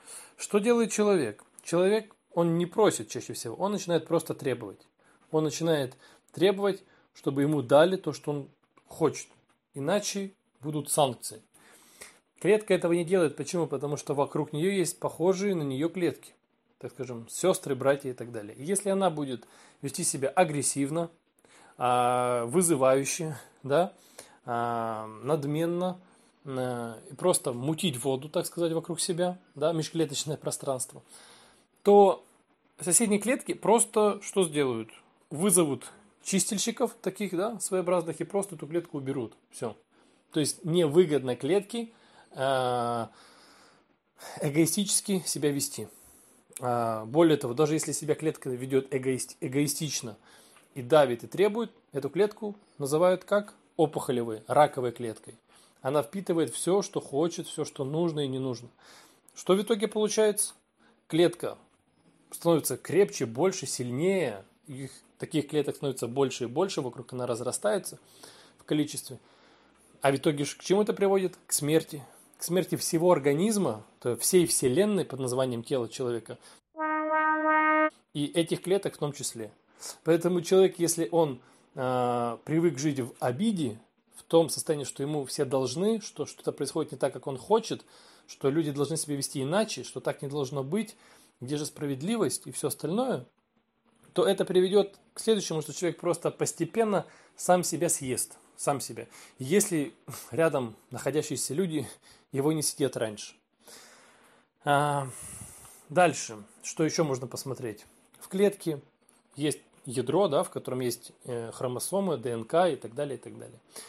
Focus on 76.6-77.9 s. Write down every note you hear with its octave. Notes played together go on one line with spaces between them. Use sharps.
D#4
D#4
D#4